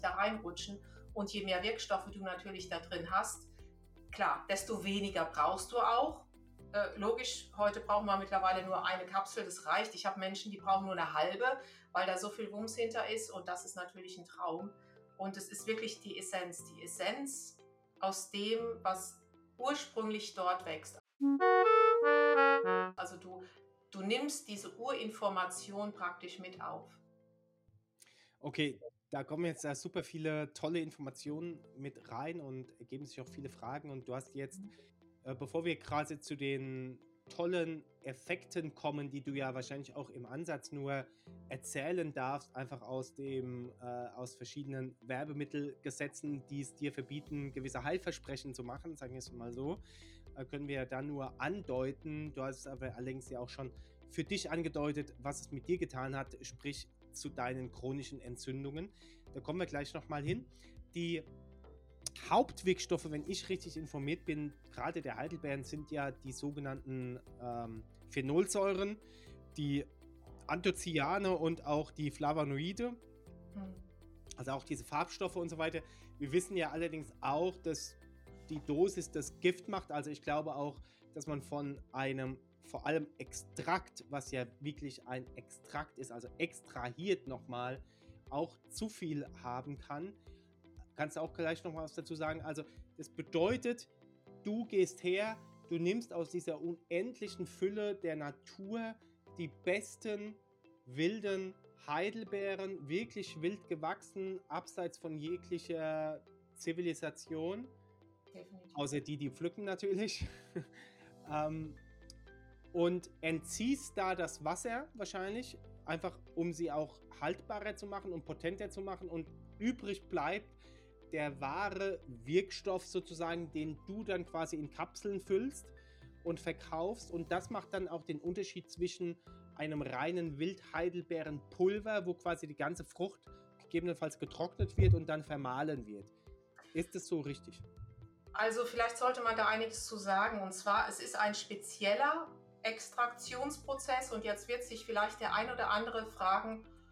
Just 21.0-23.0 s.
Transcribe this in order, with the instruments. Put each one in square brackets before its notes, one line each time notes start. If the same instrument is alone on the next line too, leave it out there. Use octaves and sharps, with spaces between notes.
[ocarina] C#4
[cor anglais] F#4 [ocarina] A#4
[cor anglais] A4
D4
C#4
F#3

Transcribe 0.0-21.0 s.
da reinrutschen und je mehr Wirkstoffe du natürlich da drin hast, klar, desto weniger brauchst du auch. Äh, logisch, heute brauchen wir mittlerweile nur eine Kapsel, das reicht. Ich habe Menschen, die brauchen nur eine halbe, weil da so viel Wumms hinter ist und das ist natürlich ein Traum. Und es ist wirklich die Essenz, die Essenz aus dem, was ursprünglich dort wächst.